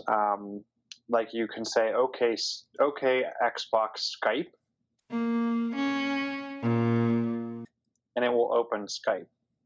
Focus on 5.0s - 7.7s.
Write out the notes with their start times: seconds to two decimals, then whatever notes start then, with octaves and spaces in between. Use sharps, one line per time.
5.11 A#3
5.75 C#4
6.61 A#2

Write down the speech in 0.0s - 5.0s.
Um, like you can say okay okay xbox skype